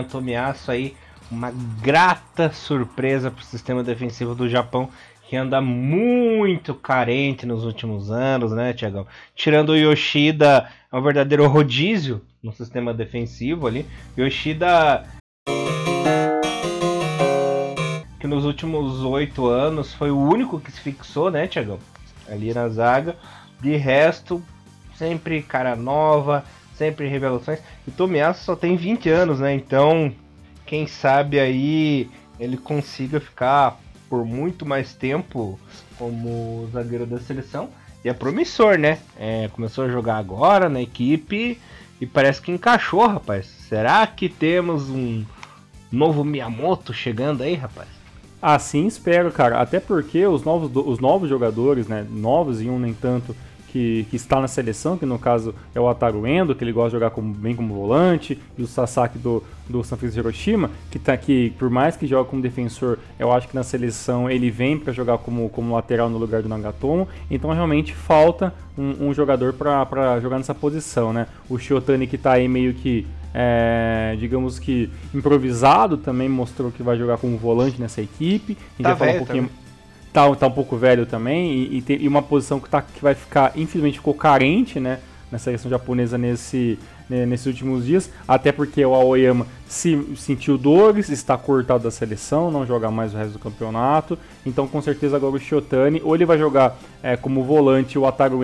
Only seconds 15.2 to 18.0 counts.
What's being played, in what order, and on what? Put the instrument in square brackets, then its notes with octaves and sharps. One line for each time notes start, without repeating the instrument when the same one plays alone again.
[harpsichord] A#2 C#3
C3 D#3
C#3 F3
[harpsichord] D#3 F#3 [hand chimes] D#4 A#4 D#5 F#5
[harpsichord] F#3 A#3
F3 G#3
F3 G#3
D#3 F#3
[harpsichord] C#3 F3 [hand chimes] G#4 C#5 F#5
[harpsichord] C3 D#3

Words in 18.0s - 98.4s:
que nos últimos oito anos foi o único que se fixou, né, Tiagão? Ali na zaga. De resto, sempre cara nova, sempre revelações. E Tomiasso só tem 20 anos, né? Então, quem sabe aí ele consiga ficar por muito mais tempo como zagueiro da seleção. E é promissor, né? É, começou a jogar agora na equipe e parece que encaixou, rapaz. Será que temos um novo Miyamoto chegando aí, rapaz? Assim espero, cara. Até porque os novos, os novos jogadores, né? Novos e um nem tanto, que, que está na seleção, que no caso é o Ataru Endo, que ele gosta de jogar como, bem como volante, e o Sasaki do, do San Francisco Hiroshima, que tá aqui, por mais que joga como defensor, eu acho que na seleção ele vem para jogar como, como lateral no lugar do Nagatomo, então realmente falta um, um jogador para jogar nessa posição, né? O Shiotani que está aí meio que é, digamos que improvisado, também mostrou que vai jogar como volante nessa equipe. A gente tá vai falar um pouquinho. Tá, tá, um pouco velho também, e, e, tem, e, uma posição que, tá, que vai ficar, infelizmente, ficou carente, né? Na seleção japonesa nesse, né, nesses últimos dias, até porque o Aoyama se sentiu dores, está cortado da seleção, não joga mais o resto do campeonato. Então, com certeza, agora o Shiotani, ou ele vai jogar é, como volante, o Ataru